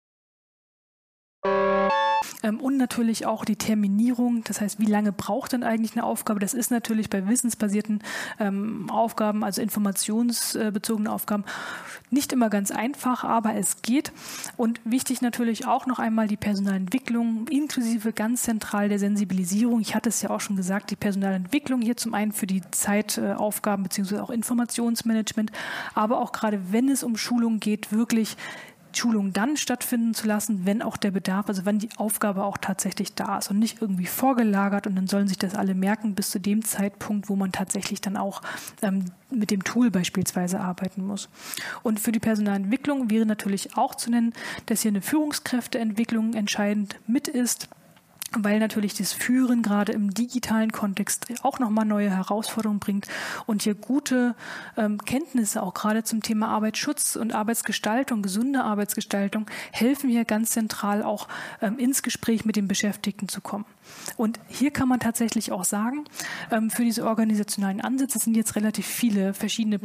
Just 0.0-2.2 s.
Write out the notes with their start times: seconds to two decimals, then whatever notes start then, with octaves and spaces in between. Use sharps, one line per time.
1.45 G3 C#5
1.90 A5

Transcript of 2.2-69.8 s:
ähm, und natürlich auch die Terminierung. Das heißt, wie lange braucht denn eigentlich eine Aufgabe? Das ist natürlich bei wissensbasierten ähm, Aufgaben, also informationsbezogene Aufgaben, nicht immer ganz einfach, aber es geht. Und wichtig natürlich auch noch einmal die Personalentwicklung inklusive ganz zentral der Sensibilisierung. Ich hatte es ja auch schon gesagt, die Personalentwicklung hier zum einen für die Zeitaufgaben beziehungsweise auch Informationsmanagement, aber auch gerade wenn es um Schulung geht, wirklich Schulung dann stattfinden zu lassen, wenn auch der Bedarf, also wenn die Aufgabe auch tatsächlich da ist und nicht irgendwie vorgelagert und dann sollen sich das alle merken bis zu dem Zeitpunkt, wo man tatsächlich dann auch ähm, mit dem Tool beispielsweise arbeiten muss. Und für die Personalentwicklung wäre natürlich auch zu nennen, dass hier eine Führungskräfteentwicklung entscheidend mit ist weil natürlich das Führen gerade im digitalen Kontext auch nochmal neue Herausforderungen bringt und hier gute ähm, Kenntnisse auch gerade zum Thema Arbeitsschutz und Arbeitsgestaltung, gesunde Arbeitsgestaltung helfen hier ganz zentral auch ähm, ins Gespräch mit den Beschäftigten zu kommen. Und hier kann man tatsächlich auch sagen, ähm, für diese organisationalen Ansätze sind jetzt relativ viele verschiedene mhm.